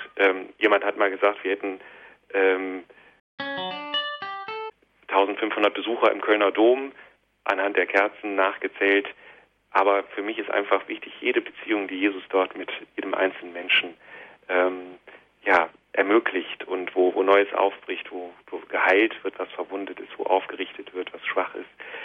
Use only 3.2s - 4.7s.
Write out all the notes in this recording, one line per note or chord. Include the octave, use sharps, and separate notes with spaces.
C#4
F#3
D4
D5
G4
A4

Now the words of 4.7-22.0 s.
1500 Besucher im Kölner Dom anhand der Kerzen nachgezählt. Aber für mich ist einfach wichtig, jede Beziehung, die Jesus dort mit jedem einzelnen Menschen ähm, ja, ermöglicht und wo, wo Neues aufbricht, wo, wo geheilt wird, was verwundet ist, wo aufgerichtet wird, was schwach ist.